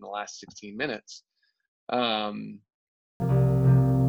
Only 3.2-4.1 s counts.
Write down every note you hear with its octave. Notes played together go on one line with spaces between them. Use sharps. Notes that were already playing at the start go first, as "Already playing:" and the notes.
Already playing: C3 F3 A#3
C2
C3 F3 A#3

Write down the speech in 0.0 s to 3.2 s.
in the last 16 minutes. Um,